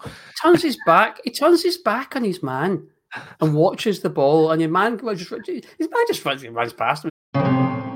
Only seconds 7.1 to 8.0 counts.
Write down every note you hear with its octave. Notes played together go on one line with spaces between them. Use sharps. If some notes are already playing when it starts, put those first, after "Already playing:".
C#3
F2
C3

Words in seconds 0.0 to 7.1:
He turns his back. He turns his back on his man and watches the ball, and your man just his man just runs, runs past him,